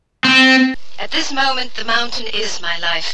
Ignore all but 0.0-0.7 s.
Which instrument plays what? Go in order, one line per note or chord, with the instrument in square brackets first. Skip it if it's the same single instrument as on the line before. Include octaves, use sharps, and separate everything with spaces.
[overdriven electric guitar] C4